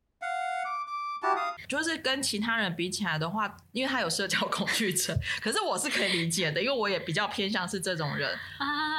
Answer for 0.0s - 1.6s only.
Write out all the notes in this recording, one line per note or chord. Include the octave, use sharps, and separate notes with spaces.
F5 F#5
D6
D6
E4 F#4 G4 A5
F5 D#6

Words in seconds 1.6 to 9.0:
就是跟其他人比起来的话，因为他有社交恐惧症， 可是我是可以理解的，因为我也比较偏向是这种人啊。